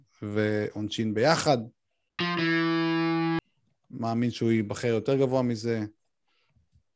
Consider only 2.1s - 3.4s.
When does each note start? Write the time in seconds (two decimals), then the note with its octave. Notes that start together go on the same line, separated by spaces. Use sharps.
2.20 F3
2.39 E3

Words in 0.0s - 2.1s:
ועונשין ביחד.